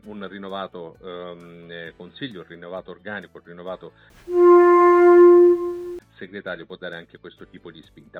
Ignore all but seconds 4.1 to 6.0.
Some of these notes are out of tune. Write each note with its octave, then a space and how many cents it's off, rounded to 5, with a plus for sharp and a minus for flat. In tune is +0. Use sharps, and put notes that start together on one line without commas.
F4 +10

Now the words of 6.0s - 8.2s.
segretario può dare anche questo tipo di spinta.